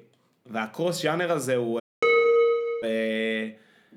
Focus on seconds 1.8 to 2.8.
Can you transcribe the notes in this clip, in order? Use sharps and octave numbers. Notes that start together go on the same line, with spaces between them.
A#4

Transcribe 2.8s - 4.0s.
אה,